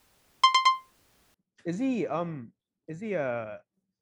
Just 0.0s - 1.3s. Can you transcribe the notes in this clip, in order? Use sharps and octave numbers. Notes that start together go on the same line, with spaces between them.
C6
C6
C6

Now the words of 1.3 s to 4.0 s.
Is he um is he uh